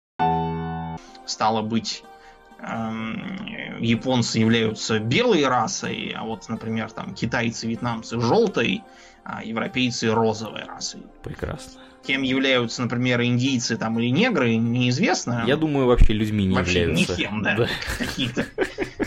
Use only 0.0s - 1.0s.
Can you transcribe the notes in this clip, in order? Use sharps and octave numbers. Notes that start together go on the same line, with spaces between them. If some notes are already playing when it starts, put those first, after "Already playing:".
E2 F#5 A5